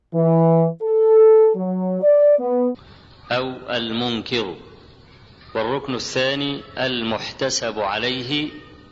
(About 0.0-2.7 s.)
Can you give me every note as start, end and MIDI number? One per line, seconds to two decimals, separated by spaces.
0.14 0.66 52
0.82 1.50 69
1.56 2.01 54
2.02 2.37 74
2.39 2.69 59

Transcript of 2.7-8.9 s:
أو المنكر والركن الثاني المحتسب عليه